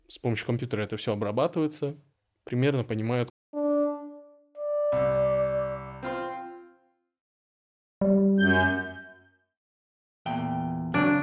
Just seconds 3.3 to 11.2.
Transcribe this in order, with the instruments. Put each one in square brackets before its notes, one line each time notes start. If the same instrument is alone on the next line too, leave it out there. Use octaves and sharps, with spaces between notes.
[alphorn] D4
[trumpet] D5
[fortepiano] C2
C4 F4 C6
[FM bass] G3
[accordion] F#2 G6
[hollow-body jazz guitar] E2 A#2 G5
[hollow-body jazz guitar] C#3 F#3 C4 [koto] D4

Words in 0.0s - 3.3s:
с помощью компьютера это все обрабатывается, примерно понимают,